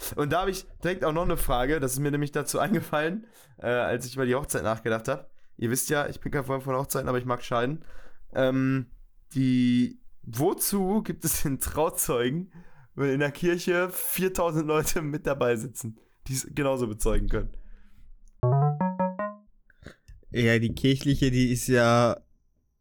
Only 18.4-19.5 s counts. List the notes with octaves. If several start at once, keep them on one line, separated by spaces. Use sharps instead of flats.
B2
C#3
D3
F#3
F#3
G#3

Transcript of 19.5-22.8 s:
Ja, die kirchliche, die ist ja